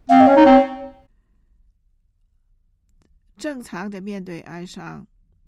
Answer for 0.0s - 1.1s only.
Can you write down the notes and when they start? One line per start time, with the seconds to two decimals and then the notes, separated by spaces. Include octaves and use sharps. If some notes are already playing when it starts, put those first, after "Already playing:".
0.09 C4 F5
0.20 D#5
0.27 C#4 C#5
0.37 D#4
0.46 C4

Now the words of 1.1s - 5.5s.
正常的面对哀伤